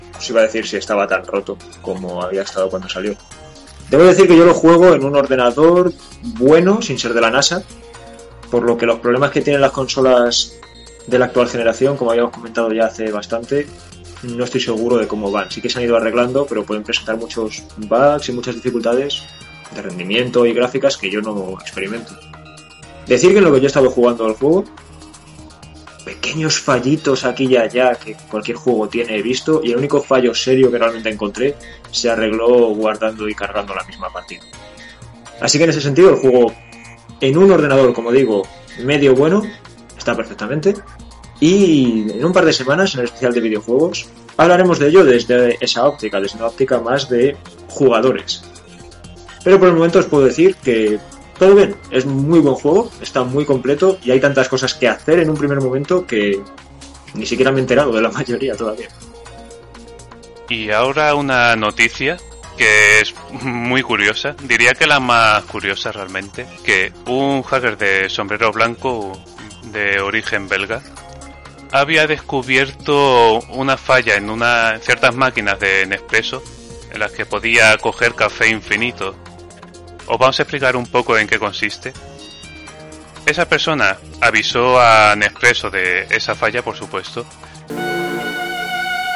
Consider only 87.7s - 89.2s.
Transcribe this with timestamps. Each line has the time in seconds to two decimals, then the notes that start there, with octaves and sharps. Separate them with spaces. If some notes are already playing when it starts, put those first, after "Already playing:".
Already playing: D3 F3 A#3
87.79 F#5
88.19 F#5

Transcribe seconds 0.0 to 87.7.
os iba a decir si estaba tan roto como había estado cuando salió. Debo decir que yo lo juego en un ordenador bueno, sin ser de la NASA, por lo que los problemas que tienen las consolas de la actual generación, como habíamos comentado ya hace bastante, no estoy seguro de cómo van. Sí que se han ido arreglando, pero pueden presentar muchos bugs y muchas dificultades de rendimiento y gráficas que yo no experimento. Decir que en lo que yo he estado jugando al juego, pequeños fallitos aquí y allá que cualquier juego tiene he visto, y el único fallo serio que realmente encontré se arregló guardando y cargando la misma partida. Así que en ese sentido el juego, en un ordenador, como digo, medio bueno, está perfectamente. Y en un par de semanas, en el especial de videojuegos, hablaremos de ello desde esa óptica, desde una óptica más de jugadores. Pero por el momento os puedo decir que todo bien, es muy buen juego, está muy completo y hay tantas cosas que hacer en un primer momento que ni siquiera me he enterado de la mayoría todavía. Y ahora una noticia que es muy curiosa, diría que la más curiosa realmente, que un hacker de sombrero blanco de origen belga había descubierto una falla en una ciertas máquinas de Nespresso en las que podía coger café infinito os vamos a explicar un poco en qué consiste. Esa persona avisó a Nespresso de esa falla, por supuesto.